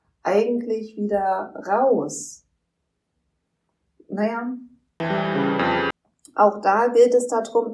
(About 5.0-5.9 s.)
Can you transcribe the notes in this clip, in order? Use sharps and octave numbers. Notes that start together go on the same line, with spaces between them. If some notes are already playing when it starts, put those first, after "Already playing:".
Already playing: F2 E3 E5
G3
C#3
F2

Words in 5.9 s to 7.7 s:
auch da gilt es darum,